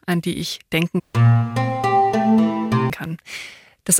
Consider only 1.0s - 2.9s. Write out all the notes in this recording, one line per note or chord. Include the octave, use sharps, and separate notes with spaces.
A#2
C4
G4
A3
E3
C3